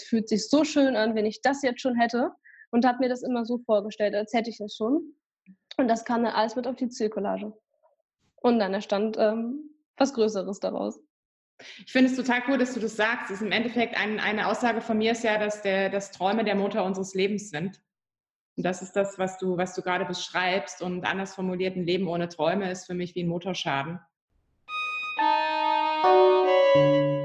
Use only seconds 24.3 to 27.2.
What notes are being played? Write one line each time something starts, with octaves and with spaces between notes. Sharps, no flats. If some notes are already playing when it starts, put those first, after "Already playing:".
D#6
D#4 A5
F#4 D5
C#5 B5
D3